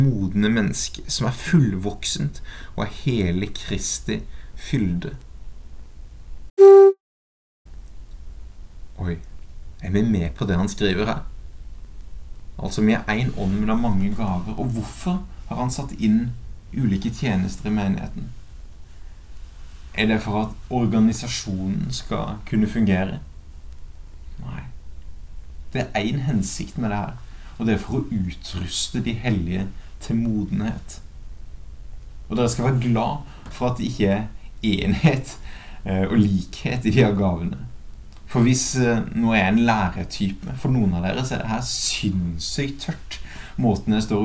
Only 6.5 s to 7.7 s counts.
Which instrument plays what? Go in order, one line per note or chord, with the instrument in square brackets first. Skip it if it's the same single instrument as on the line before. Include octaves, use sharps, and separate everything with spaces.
[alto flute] G4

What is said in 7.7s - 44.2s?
Oi, er vi med på det han skriver her? Altså vi er én ånd, men har mange gaver. Og hvorfor har han satt inn ulike tjenester i menigheten? Er det for at organisasjonen skal kunne fungere? Nei. Det er én hensikt med det her, og det er for å utruste de hellige til modenhet. Og dere skal være glad for at det ikke er enhet eh, og likhet i de her gavene. For hvis uh, nå er en lærertype For noen av dere så er det her sinnssykt tørt, måten jeg står